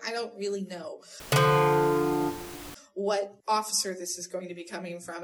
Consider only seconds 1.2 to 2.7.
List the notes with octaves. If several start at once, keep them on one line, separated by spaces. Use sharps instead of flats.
D3 F3